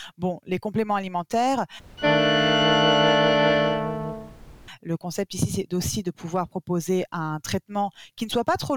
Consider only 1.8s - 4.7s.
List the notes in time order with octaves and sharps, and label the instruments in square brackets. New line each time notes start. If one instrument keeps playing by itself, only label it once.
[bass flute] D#3 [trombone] A3 [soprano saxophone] D4 [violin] F5 F#6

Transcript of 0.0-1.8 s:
Bon, les compléments alimentaires,